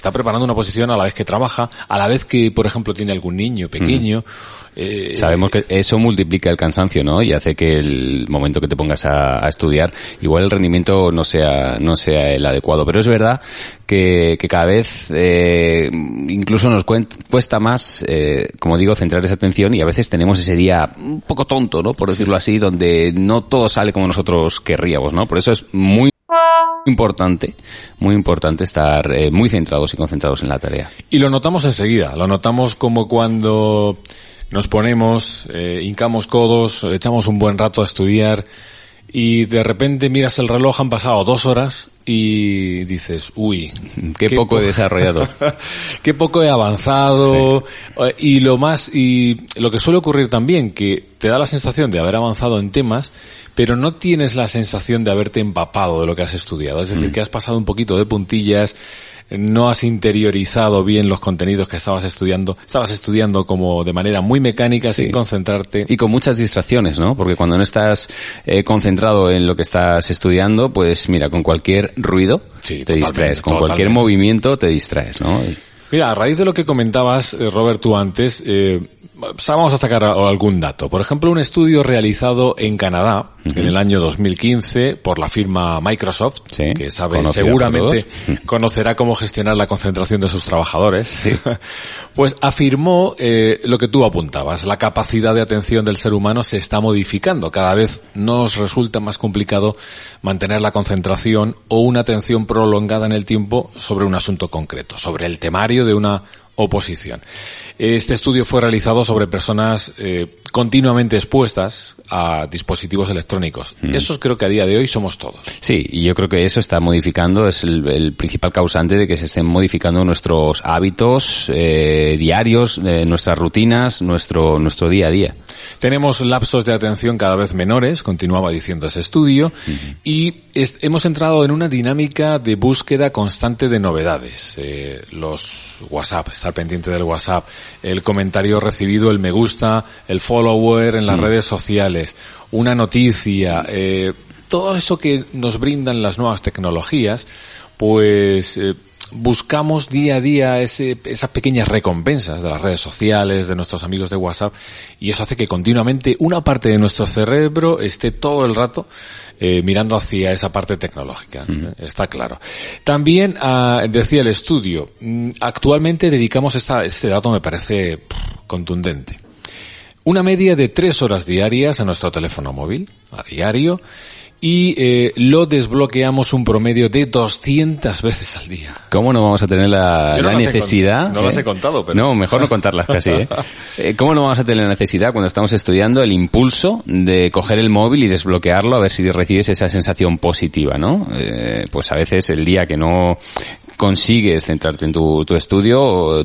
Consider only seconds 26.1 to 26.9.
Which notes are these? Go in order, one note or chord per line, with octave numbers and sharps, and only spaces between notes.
E4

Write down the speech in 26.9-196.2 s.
importante, muy importante estar eh, muy centrados y concentrados en la tarea. Y lo notamos enseguida, lo notamos como cuando nos ponemos, eh, hincamos codos, echamos un buen rato a estudiar y de repente miras el reloj, han pasado dos horas y dices, uy, qué, poco he desarrollado, qué poco he avanzado. Eh, y lo más y lo que suele ocurrir también que te da la sensación de haber avanzado en temas, pero no tienes la sensación de haberte empapado de lo que has estudiado, es decir, mm. que has pasado un poquito de puntillas, no has interiorizado bien los contenidos que estabas estudiando, estabas estudiando como de manera muy mecánica sin concentrarte. Y con muchas distracciones, ¿no? Porque cuando no estás eh, concentrado en lo que estás estudiando, pues mira, con cualquier ruido te distraes, con cualquier movimiento te distraes, ¿no? Mira, a raíz de lo que comentabas, eh, Robert, tú antes, eh, vamos a sacar algún dato. Por ejemplo, un estudio realizado en Canadá en el año 2015 por la firma Microsoft, que sabe seguramente conocerá cómo gestionar la concentración de sus trabajadores, pues afirmó eh, lo que tú apuntabas. La capacidad de atención del ser humano se está modificando. Cada vez nos resulta más complicado mantener la concentración o una atención prolongada en el tiempo sobre un asunto concreto, sobre el temario de una oposición. Este estudio fue realizado sobre personas eh, continuamente expuestas a dispositivos electrónicos. Mm. Eso creo que a día de hoy somos todos. Sí, y yo creo que eso está modificando, es el, principal causante de que se estén modificando nuestros hábitos eh, diarios, eh, nuestras rutinas, nuestro, nuestro día a día. Tenemos lapsos de atención cada vez menores, continuaba diciendo ese estudio, y hemos entrado en una dinámica de búsqueda constante de novedades. Eh, los WhatsApp, estar pendiente del WhatsApp, el comentario recibido, el me gusta, el follower en las mm. redes sociales, una noticia, eh, todo eso que nos brindan las nuevas tecnologías, pues eh, buscamos día a día ese, esas pequeñas recompensas de las redes sociales, de nuestros amigos de WhatsApp, y eso hace que continuamente una parte de nuestro cerebro esté todo el rato eh, mirando hacia esa parte tecnológica. Está claro. También ah, decía el estudio, mm, actualmente dedicamos esta, este dato me parece contundente. Una media de tres horas diarias a nuestro teléfono móvil, a diario, y eh, lo desbloqueamos un promedio de 200 veces al día. ¿Cómo no vamos a tener la, necesidad? No las he contado, pero... No, mejor no contarlas casi, ¿eh? ¿eh? ¿Cómo no vamos a tener la necesidad cuando estamos estudiando el impulso de coger el móvil y desbloquearlo a ver si recibes esa sensación positiva, ¿no? Eh, pues a veces el día que no consigues centrarte en tu, tu estudio,